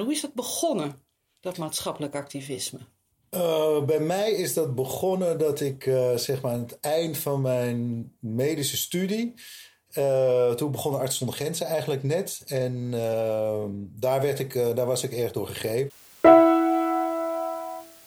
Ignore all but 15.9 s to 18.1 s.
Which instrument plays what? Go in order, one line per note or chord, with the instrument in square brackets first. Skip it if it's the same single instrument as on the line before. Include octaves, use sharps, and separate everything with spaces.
[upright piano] E4 E5 F#5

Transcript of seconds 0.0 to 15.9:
Hoe is dat begonnen, dat maatschappelijk activisme? Uh, bij mij is dat begonnen dat ik uh, zeg maar aan het eind van mijn medische studie. Uh, toen begon Arts zonder Grenzen eigenlijk net. En daar, werd ik, daar was ik erg door gegrepen.